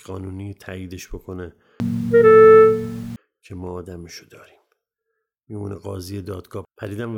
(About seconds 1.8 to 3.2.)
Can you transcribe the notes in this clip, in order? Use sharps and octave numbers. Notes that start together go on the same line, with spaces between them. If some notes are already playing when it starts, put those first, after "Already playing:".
Already playing: A#2 F#3 A#3
A#4
A4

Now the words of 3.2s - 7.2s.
که ما آدمشو داریم. میمونه قاضی دادگاه. پریدم